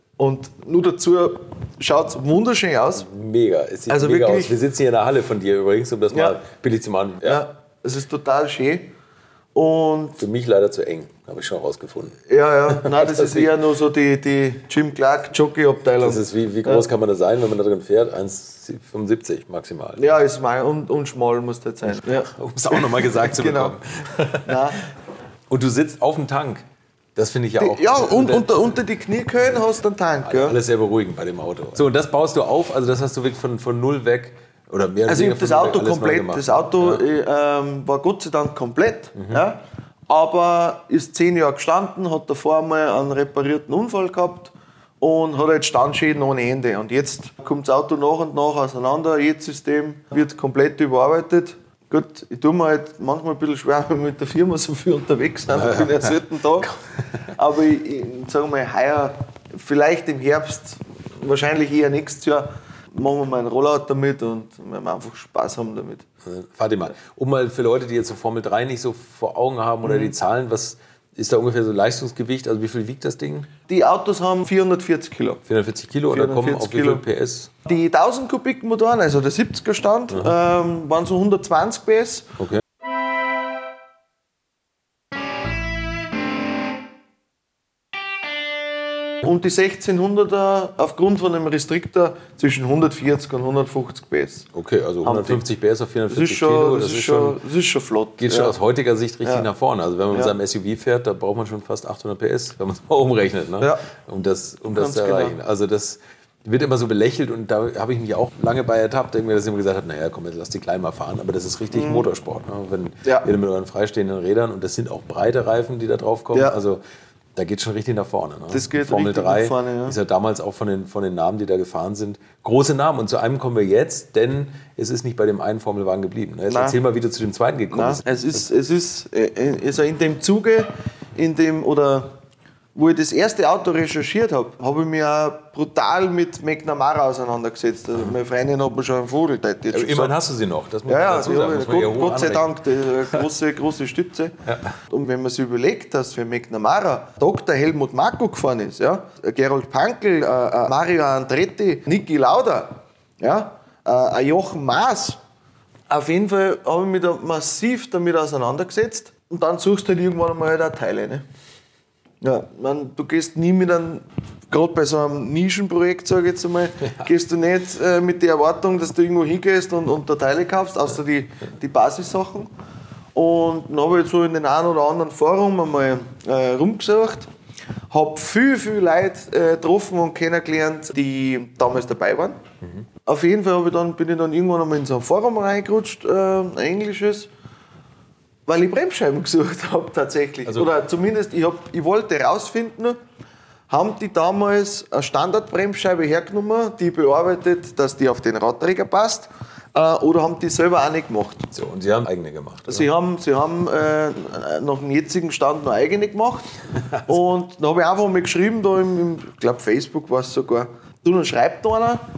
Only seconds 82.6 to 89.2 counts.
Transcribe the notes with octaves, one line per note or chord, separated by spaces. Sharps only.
C4 E5 G5 B5
G3 C#4
A1 E4
G2 A3 C4 D4
G4
D4